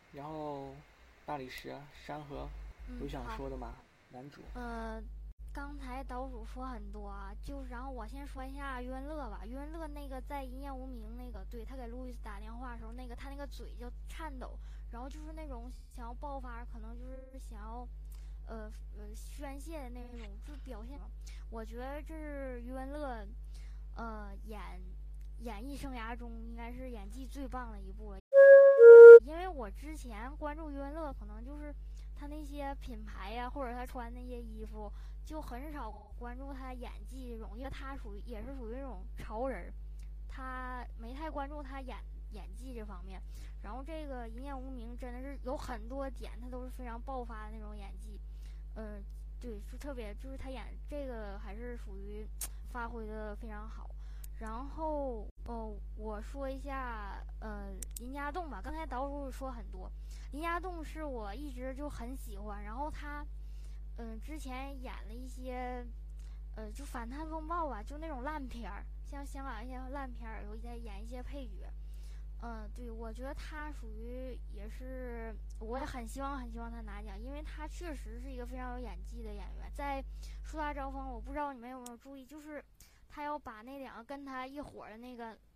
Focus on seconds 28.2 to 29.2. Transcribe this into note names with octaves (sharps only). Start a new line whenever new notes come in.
C#5
A#4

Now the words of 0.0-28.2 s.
然后，大理石、山河有想说的吗？男主？呃，刚才岛主说很多啊，就然后我先说一下余文乐吧。余文乐那个在《一念无名》那个，对他给路易斯打电话的时候，那个他那个嘴就颤抖，然后就是那种想要爆发，可能就是想要。呃呃宣泄的那种就表现。我觉得这是余文乐，呃演演艺生涯中应该是演技最棒的一部了。